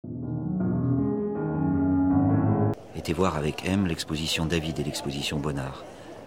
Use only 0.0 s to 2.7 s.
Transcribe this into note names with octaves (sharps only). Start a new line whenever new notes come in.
E1
D#2
F#3
E1
C#3
G#3
G#3
D#2
F#2
F#2
F#2
G#1
A2
G#3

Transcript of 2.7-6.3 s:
Été voir avec M l'exposition David et l'exposition Bonnard.